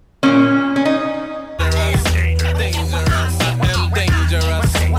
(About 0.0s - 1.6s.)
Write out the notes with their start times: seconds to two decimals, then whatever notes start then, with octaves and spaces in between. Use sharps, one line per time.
0.23 A#2 F#3 A#3 C#4
0.76 C#4
0.85 D#4